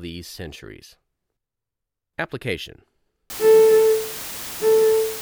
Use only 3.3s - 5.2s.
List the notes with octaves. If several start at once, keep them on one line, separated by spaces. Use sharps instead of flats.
A4
A4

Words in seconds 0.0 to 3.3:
these centuries. Application